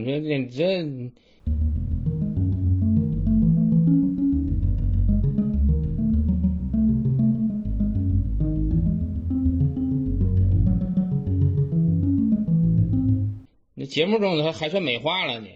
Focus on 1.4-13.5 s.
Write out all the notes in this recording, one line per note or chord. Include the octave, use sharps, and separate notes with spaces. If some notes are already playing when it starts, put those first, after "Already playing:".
D#2
D#2
E1
E1
D#3
G#3
F#2
F#2
F#2
A3
D#3
F#1
A3
E3
A3
E3
C#4
F#3
C#4
D#2
F#1
F#1
F#1
F#1
G#3
C#3
G#3
C#2
D#3
E1
A3
D#2
F#3
F#3
C2
A3
C3
C3
A3
A3
G#3
G#1
G#3
F#2
G#1
G#1
D#3
G#1
E2
G#3
E2
E2
C4
E2
C#3
C4
C#3
F#1
F#2
F#1
A1
F#3
F#3
F#3
C#3
F#2
C#3
C#3
E3
F#2
C#4
A3
G#3
E3
A1
G#2
C4
G#2